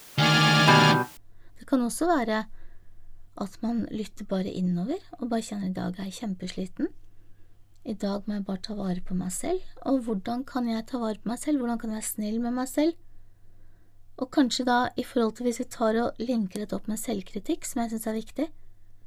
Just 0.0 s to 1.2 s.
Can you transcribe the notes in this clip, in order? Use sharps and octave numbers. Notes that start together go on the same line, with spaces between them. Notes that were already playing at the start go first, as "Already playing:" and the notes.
D2 D#3 D5 G#5 F6
B2 G3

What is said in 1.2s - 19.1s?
Det kan også være at man lytter bare innover og bare kjenner i dag er jeg kjempesliten. I dag må jeg bare ta vare på meg selv, og hvordan kan jeg ta vare på meg selv, hvordan kan jeg være snill med meg selv? Og kanskje da, i forhold til hvis vi tar og linker dette opp med selvkritikk, som jeg synes er viktig,